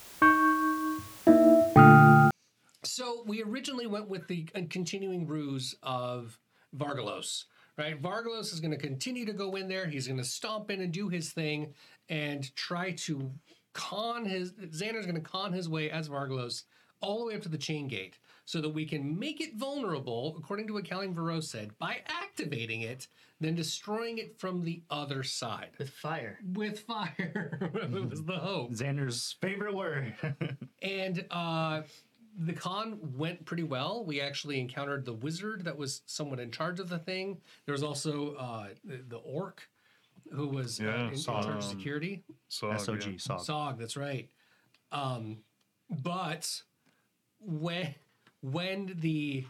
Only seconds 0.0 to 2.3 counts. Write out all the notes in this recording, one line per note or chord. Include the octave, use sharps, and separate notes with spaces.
D#4 C#6 G6
A#3 D#4 E4 E5
A#2 D3 A3 F4 G5 D#6 F6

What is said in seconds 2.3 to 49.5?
So we originally went with the continuing ruse of Vargalos, right? Vargalos is going to continue to go in there. He's going to stomp in and do his thing and try to con his. Xander's going to con his way as Vargalos all the way up to the chain gate so that we can make it vulnerable, according to what Callian Varro said, by activating it, then destroying it from the other side. With fire. With fire. it was the hope. Xander's favorite word. And uh, the con went pretty well. We actually encountered the wizard that was someone in charge of the thing. There was also uh, the, the orc who was uh, Yeah, in, in charge of him. security. So, SOG, yeah. Sog. Sog, that's right. Um, but when when the